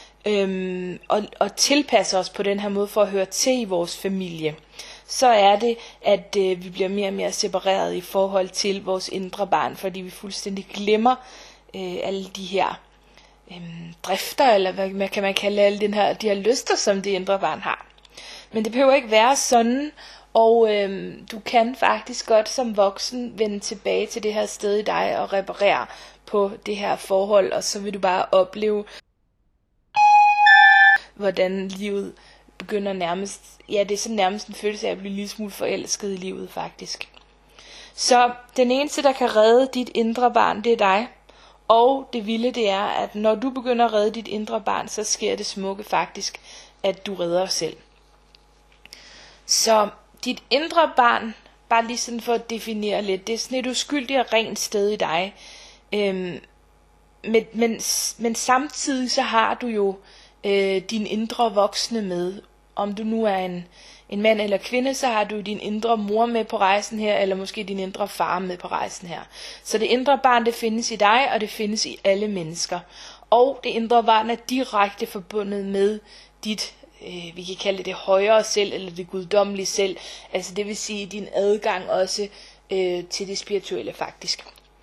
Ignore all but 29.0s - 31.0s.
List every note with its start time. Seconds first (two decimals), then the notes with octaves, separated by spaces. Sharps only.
29.97 G#5
30.46 G5 A6